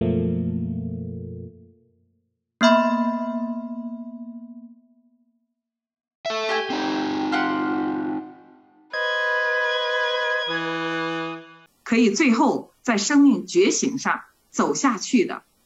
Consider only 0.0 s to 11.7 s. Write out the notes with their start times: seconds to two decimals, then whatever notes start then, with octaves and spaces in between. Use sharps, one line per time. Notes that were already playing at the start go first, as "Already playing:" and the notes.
0.01 F#2 B2 F3 A3 A#3
2.61 A#3 B3 E5 B5 C6
6.26 A4 E5
6.49 G4 G5 G#5
6.70 C4 D#4
7.32 F4 G4 F#5
8.93 B4 C5 D#5 G#6
10.48 E3 D#6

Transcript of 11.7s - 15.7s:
可以最后在生命觉醒上走下去的。